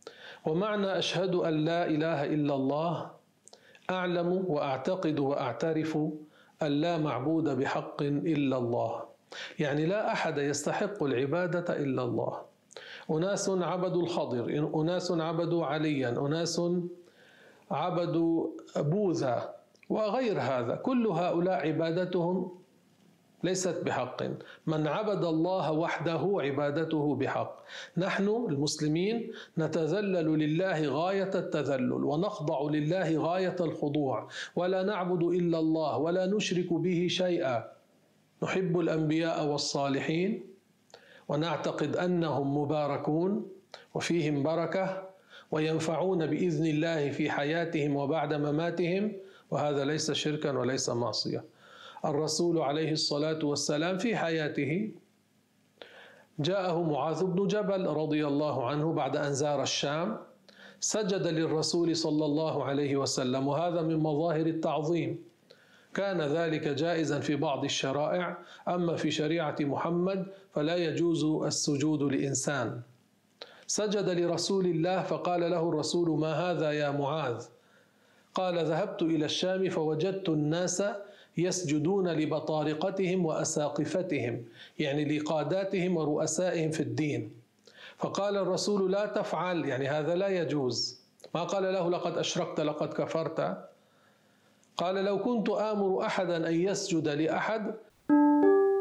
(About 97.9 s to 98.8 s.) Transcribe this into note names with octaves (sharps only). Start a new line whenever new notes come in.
D4
G4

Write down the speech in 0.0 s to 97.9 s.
ومعنى أشهد أن لا إله إلا الله أعلم وأعتقد وأعترف أن لا معبود بحق إلا الله. يعني لا أحد يستحق العبادة إلا الله. أناس عبدوا الخضر أناس عبدوا عليا أناس عبدوا بوذا وغير هذا كل هؤلاء عبادتهم ليست بحق. من عبد الله وحده عبادته بحق. نحن المسلمين نتذلل لله غاية التذلل ونخضع لله غاية الخضوع ولا نعبد إلا الله ولا نشرك به شيئا. نحب الأنبياء والصالحين ونعتقد أنهم مباركون وفيهم بركة وينفعون بإذن الله في حياتهم وبعد مماتهم وهذا ليس شركا وليس معصية. الرسول عليه الصلاة والسلام في حياته جاءه معاذ بن جبل رضي الله عنه بعد أن زار الشام سجد للرسول صلى الله عليه وسلم وهذا من مظاهر التعظيم. كان ذلك جائزا في بعض الشرائع أما في شريعة محمد فلا يجوز السجود لإنسان. سجد لرسول الله فقال له الرسول ما هذا يا معاذ؟ قال ذهبت إلى الشام فوجدت الناس يسجدون لبطارقتهم وأساقفتهم يعني لقاداتهم ورؤسائهم في الدين. فقال الرسول لا تفعل يعني هذا لا يجوز. ما قال له لقد أشركت لقد كفرت. قال لو كنت آمر أحدا أن يسجد لأحد